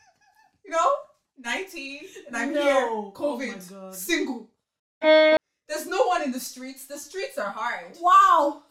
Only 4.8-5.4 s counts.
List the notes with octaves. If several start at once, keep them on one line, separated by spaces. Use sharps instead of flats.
D#4